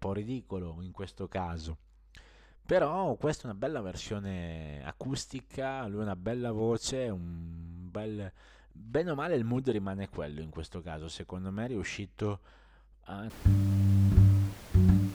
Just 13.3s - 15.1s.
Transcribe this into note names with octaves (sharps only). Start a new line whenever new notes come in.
G2
F#2
G2
F#2
G2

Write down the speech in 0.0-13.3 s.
po' ridicolo in questo caso. Però questa è una bella versione acustica, lui ha una bella voce, un bel bene o male il mood rimane quello in questo caso, secondo me è riuscito a